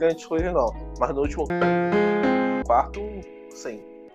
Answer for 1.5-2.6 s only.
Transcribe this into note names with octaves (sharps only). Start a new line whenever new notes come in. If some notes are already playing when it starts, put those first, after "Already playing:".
Already playing: F3
F3
G#3
C4